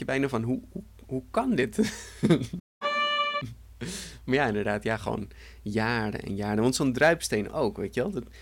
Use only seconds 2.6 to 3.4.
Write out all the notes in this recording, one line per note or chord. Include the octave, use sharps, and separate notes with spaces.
D5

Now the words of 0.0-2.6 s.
bijna van, hoe, hoe, hoe kan dit?